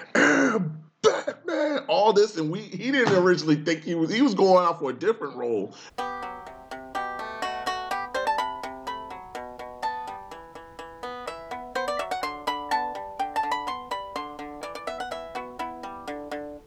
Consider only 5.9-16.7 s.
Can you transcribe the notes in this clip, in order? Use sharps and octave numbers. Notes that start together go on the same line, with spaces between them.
B3 G4
F#3
C3
C3
B2 G4
A3
B2 F#4
A3 F#4
B3 G4
G3 C5
A5
C3 B5
C3
A3 B5
F#3
B2
B2
B3 A5
G3
E3
E3
E3
B3
E3 E5
B3
B3 C5
D5
F#3 E5
F#5
D3 C6
D3 B5
B3 A5
G3
D3 G5
A5
D3
B5
B3 C6
G3 B5
D3 C6
D3
E3 D5
D5
B3 E5
F#5
E3 E5
B3 F#4
B3 E4
G3
D3
D3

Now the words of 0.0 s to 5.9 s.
am Batman. All this, and we he didn't originally think he was he was going out for a different role.